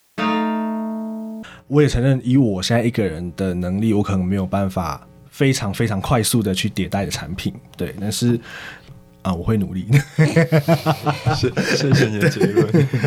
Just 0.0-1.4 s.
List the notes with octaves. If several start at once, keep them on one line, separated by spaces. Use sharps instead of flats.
A3 D#4 F5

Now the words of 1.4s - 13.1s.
我也承认，以我现在一个人的能力，我可能没有办法非常非常快速的去迭代的产品，对。但是啊，我会努力。谢谢谢你的结论。